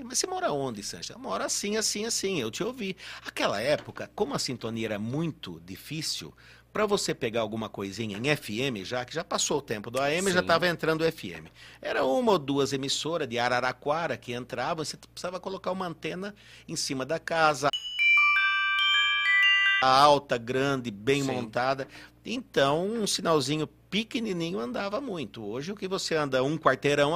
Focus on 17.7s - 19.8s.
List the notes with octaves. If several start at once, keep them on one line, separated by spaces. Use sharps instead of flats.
F#7
D7
D6
G6
G7
G#6
B6
F7
G6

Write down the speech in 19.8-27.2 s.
alta, grande, bem Sim. montada. Então, um sinalzinho pequenininho andava muito. Hoje, o que você anda um quarteirão,